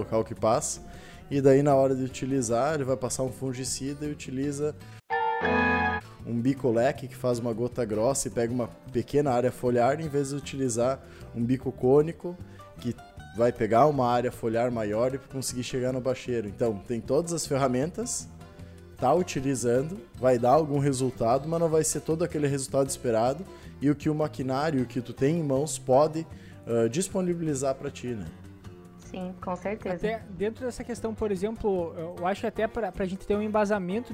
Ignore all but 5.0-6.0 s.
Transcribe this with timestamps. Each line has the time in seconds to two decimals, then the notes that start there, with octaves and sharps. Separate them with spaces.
5.10 A#4 G5 A5 A6
5.41 F2 A3 B3 G#5 G#6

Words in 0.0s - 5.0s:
local que passa. E daí na hora de utilizar, ele vai passar um fungicida e utiliza